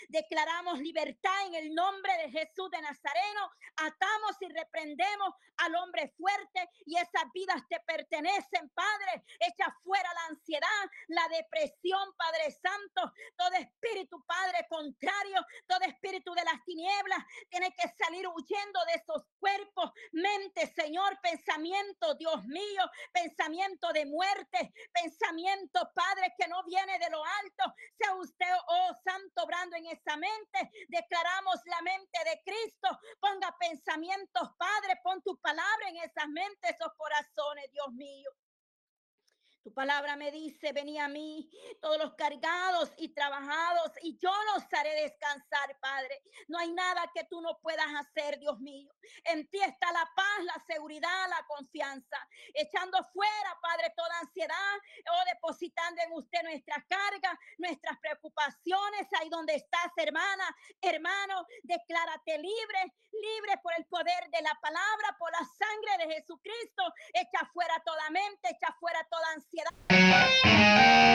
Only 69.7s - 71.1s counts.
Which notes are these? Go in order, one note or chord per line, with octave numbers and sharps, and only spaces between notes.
F#3 C#5
G3 F#5
C5
G#2 A3
G#3
A#3 G5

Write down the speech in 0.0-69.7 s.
Declaramos libertad en el nombre de Jesús de Nazareno. Atamos y reprendemos al hombre fuerte y esas vidas te pertenecen, Padre. Echa fuera la ansiedad, la depresión, Padre Santo, todo espíritu, Padre, contrario, todo espíritu de las tinieblas, tiene que salir huyendo de esos cuerpos, mente, Señor, pensamiento, Dios mío, pensamiento de muerte, pensamiento, Padre, que no viene de lo alto. Sea usted, oh Santo, obrando en esa mente. Declaramos la mente de Cristo. Ponga pensamientos, Padre, pon tu palabra en esas mentes, esos corazones, Dios mío. Tu palabra me dice, vení a mí, todos los cargados y trabajados, y yo los haré descansar, Padre. No hay nada que tú no puedas hacer, Dios mío. En ti está la paz, la seguridad, la confianza. Echando fuera, Padre, toda ansiedad o depositando en usted nuestras cargas, nuestras preocupaciones. Ahí donde estás, hermana, hermano, declárate libre, libre por el poder de la palabra, por la sangre de Jesucristo. Echa fuera toda mente, echa fuera toda ansiedad